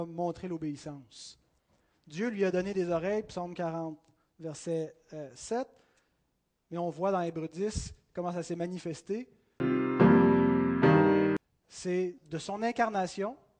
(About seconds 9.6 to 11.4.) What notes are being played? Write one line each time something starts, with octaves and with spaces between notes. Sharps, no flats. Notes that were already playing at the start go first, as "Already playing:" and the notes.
Already playing: C3 D#3 G3 C4 F4
F2 C3 G3 A#3
G2 D#3 G3